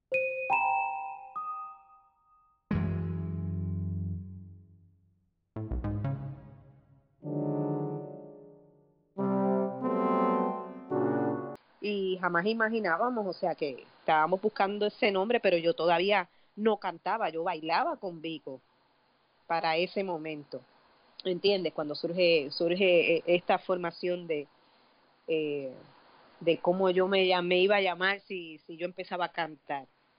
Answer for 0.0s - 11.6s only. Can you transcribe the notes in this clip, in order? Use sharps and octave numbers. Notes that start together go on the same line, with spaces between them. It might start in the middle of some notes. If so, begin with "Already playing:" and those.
C5 D#7
G5 G#5 A#5 B5 E7
D#6
F#2 E3 G#3
A2
B1
G#2
C#3
D3 D#3 F3 F#3 G#3 D4
C3 G3
F#3 G3 A3 B3 C4
A#2 C#3 D4 F#4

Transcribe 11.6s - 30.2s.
y jamás imaginábamos, o sea, que estábamos buscando ese nombre, pero yo todavía no cantaba, yo bailaba con Vico para ese momento. ¿Entiendes? Cuando surge surge eh, esta formación de eh, de cómo yo me, me iba a llamar si, si yo empezaba a cantar.